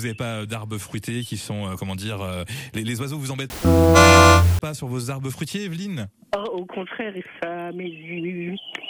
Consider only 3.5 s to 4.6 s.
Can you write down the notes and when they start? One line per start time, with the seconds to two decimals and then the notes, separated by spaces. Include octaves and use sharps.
3.65 F2 E3
3.95 D4 F4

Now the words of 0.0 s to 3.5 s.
n'avez pas d'arbres fruités qui sont, euh, comment dire, euh, les, les oiseaux vous embêtent